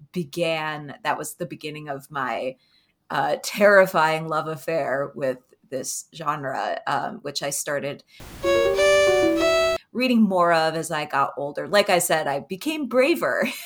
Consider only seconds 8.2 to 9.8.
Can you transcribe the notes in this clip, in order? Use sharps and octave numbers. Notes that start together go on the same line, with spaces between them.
F4 C#5
A#4
G4
D5
F#4
E4
F#4 E5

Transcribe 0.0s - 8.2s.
began that was the beginning of my uh, terrifying love affair with this genre, um, which I started